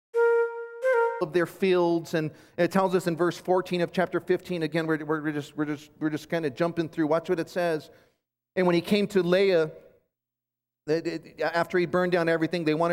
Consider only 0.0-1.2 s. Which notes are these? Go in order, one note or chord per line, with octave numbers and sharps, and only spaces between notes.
A#4
C5
A#4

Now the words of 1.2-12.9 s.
of their fields. And it tells us in verse 14 of chapter 15, again, we're, we're, just, we're, just, we're just kind of jumping through. Watch what it says. And when he came to Lehi, after he burned down everything, they want